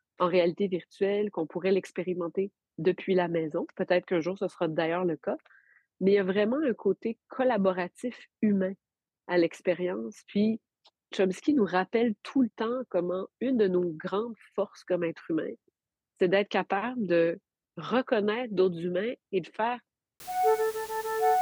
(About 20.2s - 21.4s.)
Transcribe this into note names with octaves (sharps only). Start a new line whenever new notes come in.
F#5
A4
A4
A4
A4
A4
F#5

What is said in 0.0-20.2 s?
en, réalité virtuelle, qu'on pourrait l'expérimenter depuis la maison. Peut-être qu'un jour, ce sera d'ailleurs le cas. Mais il y a vraiment un côté collaboratif humain à l'expérience. Puis, Chomsky nous rappelle tout le temps comment une de nos grandes forces comme être humain, c'est d'être capable de reconnaître d'autres humains et de faire